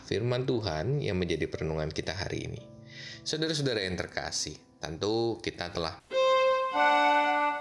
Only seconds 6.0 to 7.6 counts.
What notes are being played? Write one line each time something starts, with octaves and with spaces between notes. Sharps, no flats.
C5
D4 F#5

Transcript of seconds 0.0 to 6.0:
firman Tuhan yang menjadi perenungan kita hari ini. Saudara-saudara yang terkasih, tentu kita telah